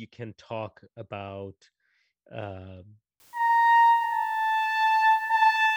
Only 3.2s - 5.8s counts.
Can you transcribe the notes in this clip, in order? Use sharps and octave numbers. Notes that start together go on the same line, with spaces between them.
A#5
A5
A5